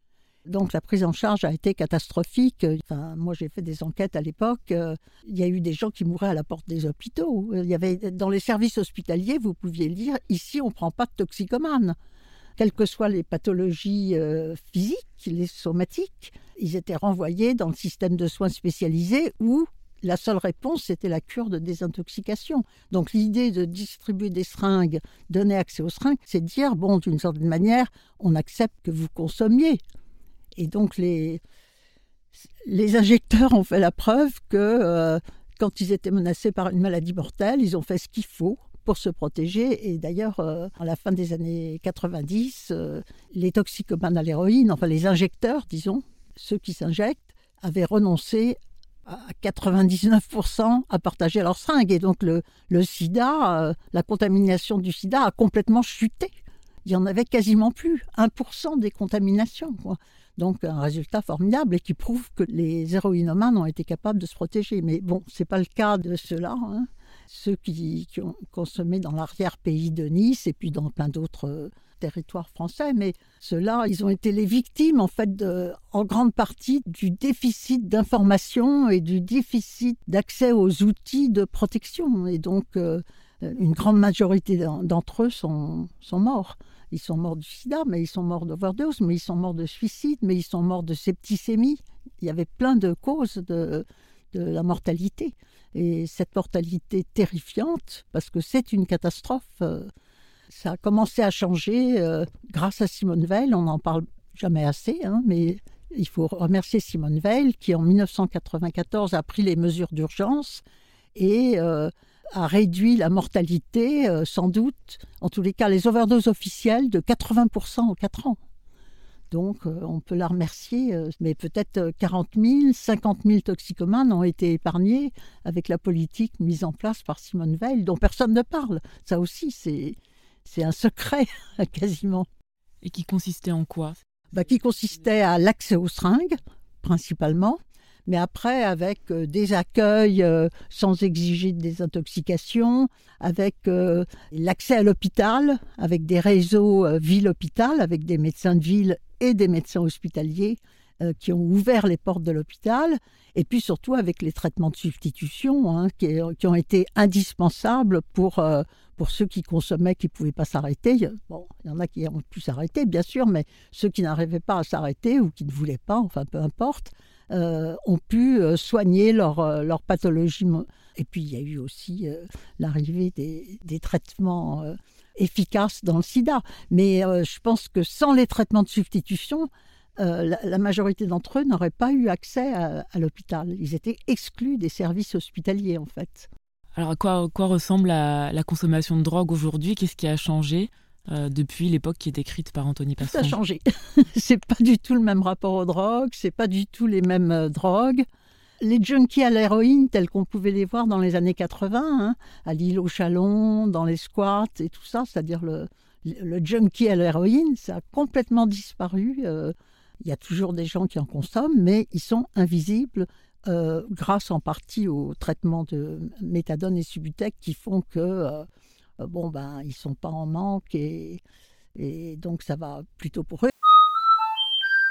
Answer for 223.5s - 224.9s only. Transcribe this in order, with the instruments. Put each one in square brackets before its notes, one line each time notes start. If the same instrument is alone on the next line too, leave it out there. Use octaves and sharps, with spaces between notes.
[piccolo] D#6
E6
A5
G7
G6